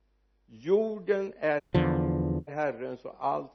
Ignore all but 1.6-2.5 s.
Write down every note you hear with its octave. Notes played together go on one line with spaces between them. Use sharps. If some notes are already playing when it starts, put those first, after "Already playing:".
E2 D3 F3